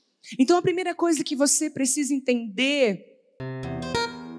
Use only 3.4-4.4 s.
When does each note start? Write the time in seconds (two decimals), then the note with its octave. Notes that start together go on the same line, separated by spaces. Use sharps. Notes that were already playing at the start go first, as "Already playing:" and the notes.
Already playing: C3
3.63 E2
3.82 C5
3.95 E2 A#4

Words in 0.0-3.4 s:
Então, a primeira coisa que você precisa entender